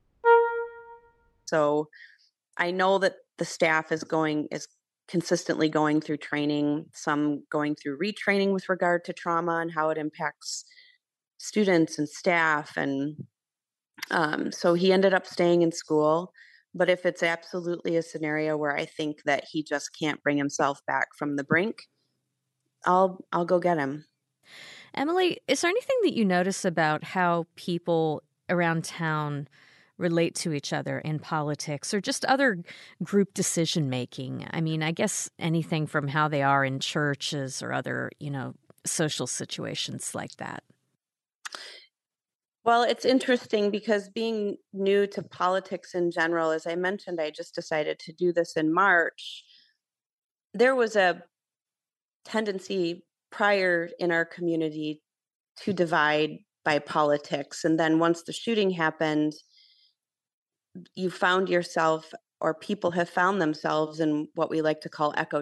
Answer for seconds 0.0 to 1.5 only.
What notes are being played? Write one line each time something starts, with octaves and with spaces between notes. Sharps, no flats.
A#4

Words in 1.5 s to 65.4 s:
So I know that the staff is going is consistently going through training, some going through retraining with regard to trauma and how it impacts students and staff and um, so he ended up staying in school. But if it's absolutely a scenario where I think that he just can't bring himself back from the brink, I'll I'll go get him. Emily, is there anything that you notice about how people around town relate to each other in politics or just other group decision making? I mean, I guess anything from how they are in churches or other, you know, social situations like that. Well, it's interesting because being new to politics in general, as I mentioned, I just decided to do this in March. There was a tendency prior in our community to divide by politics. And then once the shooting happened, you found yourself, or people have found themselves in what we like to call echo